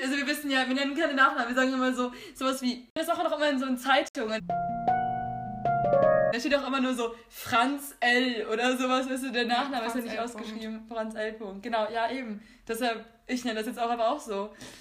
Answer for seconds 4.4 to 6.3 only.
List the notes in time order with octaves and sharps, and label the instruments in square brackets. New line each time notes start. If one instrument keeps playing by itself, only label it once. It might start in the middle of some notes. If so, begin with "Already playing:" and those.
Already playing: [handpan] F3
C#3 F5
A#3
B2 F#5
B2
B2
G#3
C#3 F5
F#3 D5
C#5
F#3 D#5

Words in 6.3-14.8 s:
Da steht auch immer nur so Franz L. oder sowas. Weißt du, der Nachname ist ja Franz nicht L. ausgeschrieben. Franz L. Punkt. Genau, ja eben. Deshalb, ich nenne das jetzt auch aber auch so.